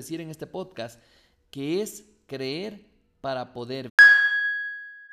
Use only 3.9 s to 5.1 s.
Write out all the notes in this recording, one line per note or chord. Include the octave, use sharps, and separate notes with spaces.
G#6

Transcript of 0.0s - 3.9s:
decir en este podcast, que es creer para poder